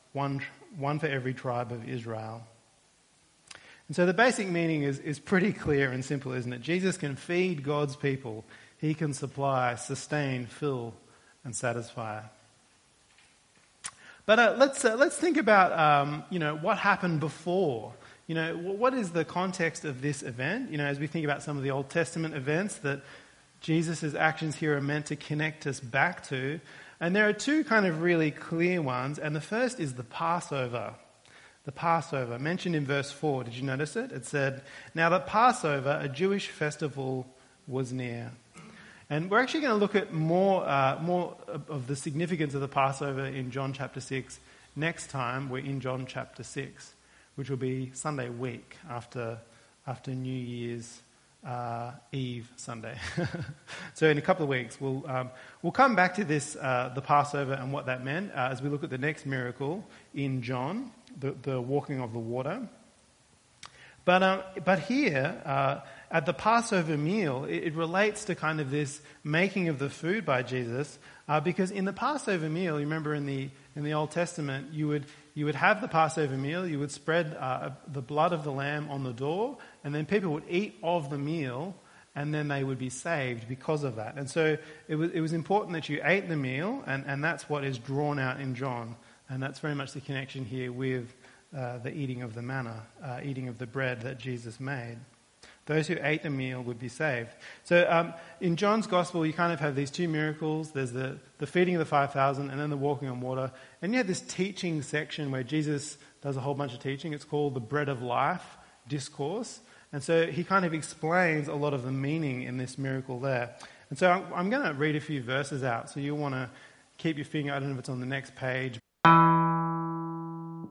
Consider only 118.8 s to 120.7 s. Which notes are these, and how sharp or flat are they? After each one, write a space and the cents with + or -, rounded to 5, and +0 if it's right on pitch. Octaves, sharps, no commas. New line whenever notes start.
E3 +0 D#5 +0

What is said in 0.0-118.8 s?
one, one for every tribe of Israel. And so the basic meaning is, is pretty clear and simple, isn't it? Jesus can feed God's people. He can supply, sustain, fill, and satisfy. But uh, let's, uh, let's think about, um, you know, what happened before. You know, what is the context of this event? You know, as we think about some of the Old Testament events that Jesus' actions here are meant to connect us back to. And there are two kind of really clear ones. And the first is the Passover the Passover, mentioned in verse 4. Did you notice it? It said, Now the Passover, a Jewish festival, was near. And we're actually going to look at more, uh, more of the significance of the Passover in John chapter 6 next time. We're in John chapter 6, which will be Sunday week after, after New Year's uh, Eve Sunday. so in a couple of weeks, we'll, um, we'll come back to this, uh, the Passover and what that meant, uh, as we look at the next miracle in John the, the walking of the water. But, um, but here, uh, at the Passover meal, it, it, relates to kind of this making of the food by Jesus, uh, because in the Passover meal, you remember in the, in the Old Testament, you would, you would have the Passover meal, you would spread uh, the blood of the lamb on the door, and then people would eat of the meal, and then they would be saved because of that. And so it was, it was important that you ate the meal, and, and that's what is drawn out in John. And that's very much the connection here with uh, the eating of the manna, uh, eating of the bread that Jesus made. Those who ate the meal would be saved. So um, in John's gospel, you kind of have these two miracles. There's the, the feeding of the 5,000 and then the walking on water. And you have this teaching section where Jesus does a whole bunch of teaching. It's called the bread of life discourse. And so he kind of explains a lot of the meaning in this miracle there. And so I'm, I'm going to read a few verses out. So you'll want to keep your finger, I don't know if it's on the next page,